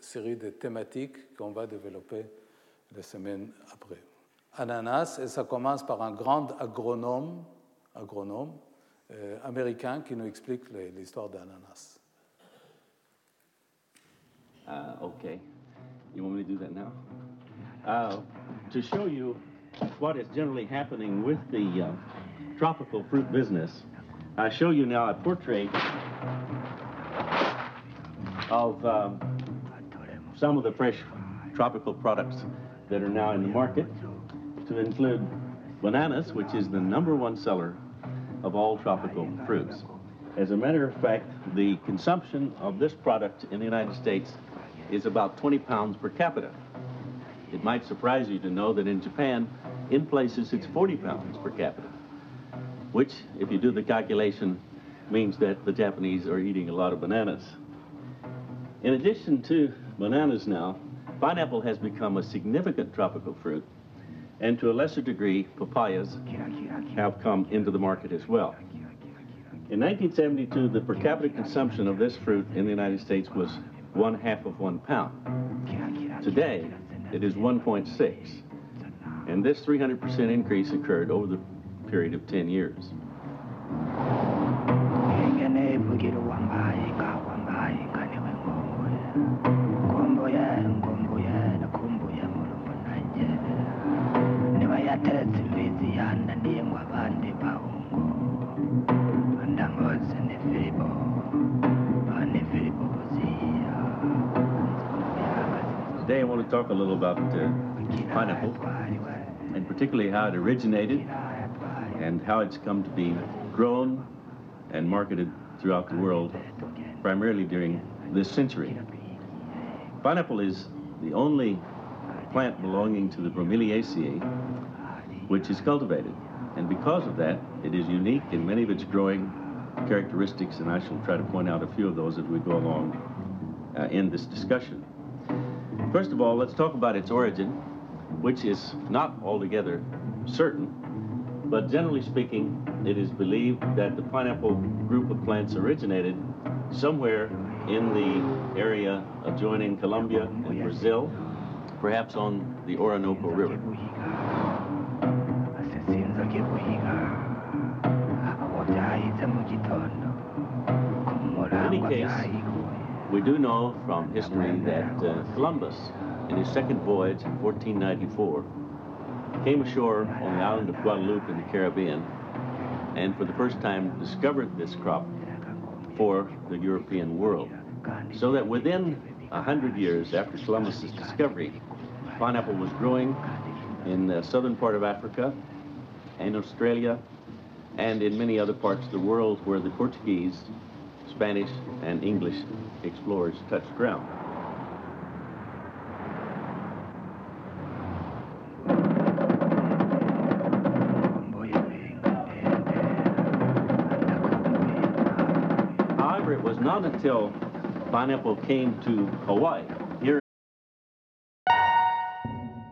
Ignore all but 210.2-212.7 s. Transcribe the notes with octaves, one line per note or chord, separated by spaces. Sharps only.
F#5 A#5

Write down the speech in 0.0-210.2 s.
série de thématiques qu'on va développer les semaines après. Ananas, et ça commence par un grand agronome, agronome américain qui nous explique l'histoire d'ananas. Uh, okay. You want me to do that now? Uh, to show you what is generally happening with the uh, tropical fruit business, I show you now a portrait of um, some of the fresh tropical products that are now in the market, to include bananas, which is the number one seller of all tropical fruits. As a matter of fact, the consumption of this product in the United States is about 20 pounds per capita. It might surprise you to know that in Japan, in places, it's 40 pounds per capita, which, if you do the calculation, means that the Japanese are eating a lot of bananas. In addition to bananas now, pineapple has become a significant tropical fruit, and to a lesser degree, papayas have come into the market as well. In 1972, the per capita consumption of this fruit in the United States was one half of one pound. Today, it is 1.6, and this 300% increase occurred over the period of 10 years. Today I want to talk a little about uh, pineapple, and particularly how it originated and how it's come to be grown and marketed throughout the world, primarily during this century. Pineapple is the only plant belonging to the Bromeliaceae which is cultivated. And because of that, it is unique in many of its growing characteristics, and I shall try to point out a few of those as we go along uh, in this discussion. First of all, let's talk about its origin, which is not altogether certain, but generally speaking, it is believed that the pineapple group of plants originated somewhere in the area adjoining Colombia and Brazil, perhaps on the Orinoco River. In any case, we do know from history that uh, Columbus, in his second voyage in 1494, came ashore on the island of Guadeloupe in the Caribbean and for the first time discovered this crop for the European world. So that within a hundred years after Columbus's discovery, pineapple was growing in the southern part of Africa and Australia and in many other parts of the world where the Portuguese, Spanish, and English explorers touched ground. However, it was not until pineapple came to Hawaii, here